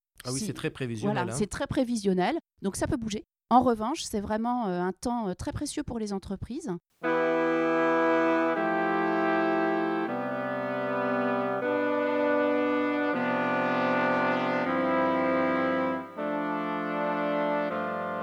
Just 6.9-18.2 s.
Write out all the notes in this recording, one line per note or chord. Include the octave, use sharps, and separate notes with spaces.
E3 B3 E4 G4
F3 A3 E4 G4
C3 G3 B3
B2 B3 D4
C3 F3 B3 D4
G2 F3 C4 E4
F3 A3 D4
G2 F3 A3 D4 F4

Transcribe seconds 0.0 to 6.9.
ah oui, c'est très prévisionnel. Voilà, hein. c'est très prévisionnel, donc ça peut bouger. En revanche, c'est vraiment euh, un temps très précieux pour les entreprises